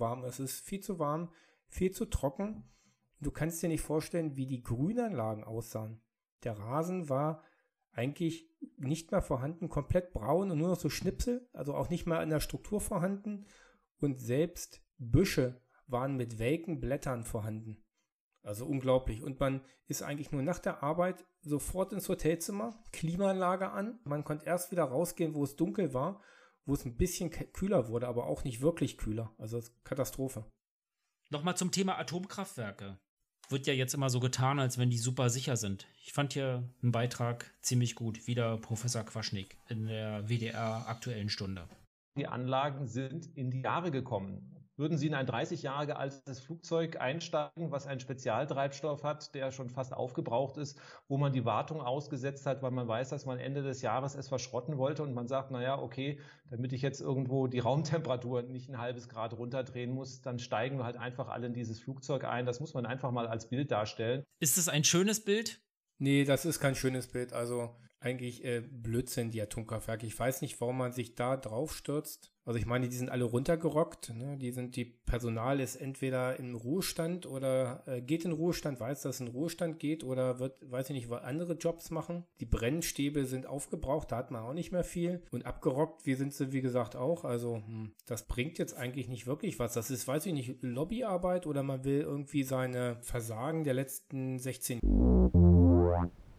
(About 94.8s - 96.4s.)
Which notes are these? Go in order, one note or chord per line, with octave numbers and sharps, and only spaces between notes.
G1
B1
F2